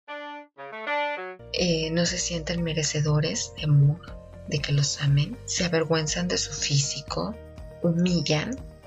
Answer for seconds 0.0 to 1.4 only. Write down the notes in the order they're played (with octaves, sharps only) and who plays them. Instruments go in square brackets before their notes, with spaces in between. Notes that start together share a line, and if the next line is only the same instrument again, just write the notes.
[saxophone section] D4
C#3
A3
D4
F#3